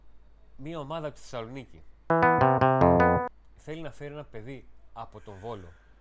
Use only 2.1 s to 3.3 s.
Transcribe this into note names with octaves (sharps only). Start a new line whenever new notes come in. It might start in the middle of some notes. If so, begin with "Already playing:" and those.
Already playing: E3
B3
C3
C3
F2
B3